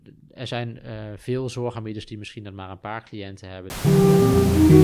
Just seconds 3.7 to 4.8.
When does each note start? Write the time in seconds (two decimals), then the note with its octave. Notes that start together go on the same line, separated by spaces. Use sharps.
3.85 D3 E3 F#3 G4
4.19 A#2 C4
4.33 F2 G3
4.54 D#4
4.70 D#3 F#4